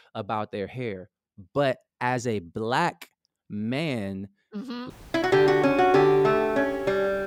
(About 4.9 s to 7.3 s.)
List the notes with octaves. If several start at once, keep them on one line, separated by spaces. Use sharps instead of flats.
E4
F#4
D3 G4
F#4
C#4
F#4
D3 G4
A3
C#4
G3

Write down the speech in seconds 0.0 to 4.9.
about their hair, but as a black man, mm-hmm.